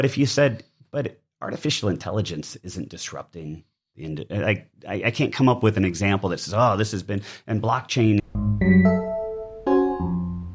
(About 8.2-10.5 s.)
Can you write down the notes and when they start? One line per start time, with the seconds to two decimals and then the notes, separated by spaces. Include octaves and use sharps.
8.35 A1 G#2
8.61 F#2 F#3 G3 B6
8.85 A4 E5
9.67 C#4 F#4 C5 G#5
10.00 F2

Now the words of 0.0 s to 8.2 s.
if you said, but artificial intelligence isn't disrupting the I, I can't come up with an example that says, oh, this has been, and blockchain